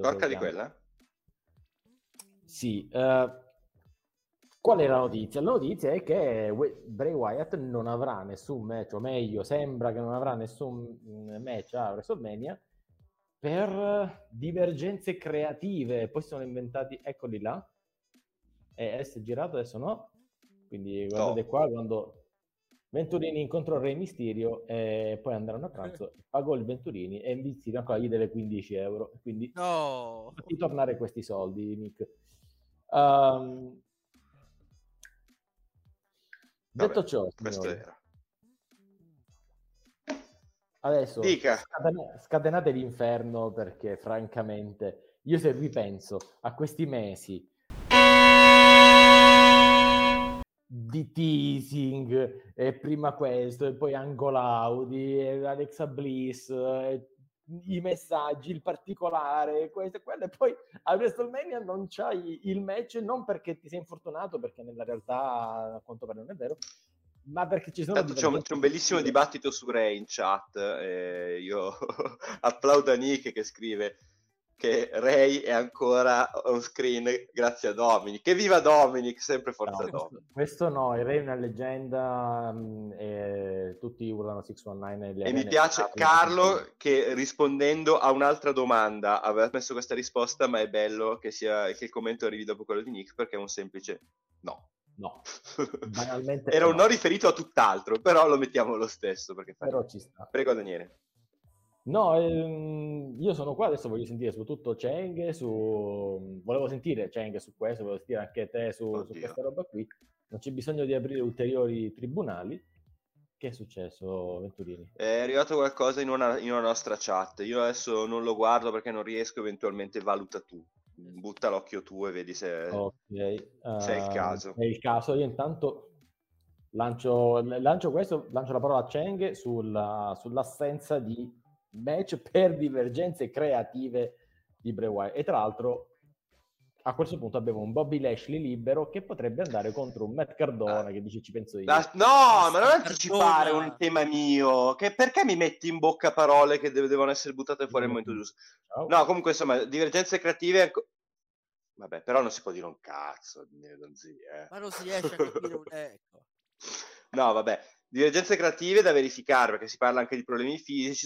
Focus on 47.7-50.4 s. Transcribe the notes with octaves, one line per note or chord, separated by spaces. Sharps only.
B3 C#5